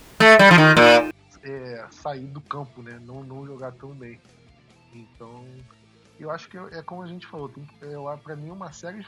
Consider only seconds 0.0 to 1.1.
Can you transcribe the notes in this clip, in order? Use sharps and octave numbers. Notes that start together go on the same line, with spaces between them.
A3
G3
F3
D#3
A#2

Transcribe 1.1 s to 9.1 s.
é, sair do campo, né? Não, não jogar tão bem. Então, eu acho que é como a gente falou, tem, é, para mim uma série de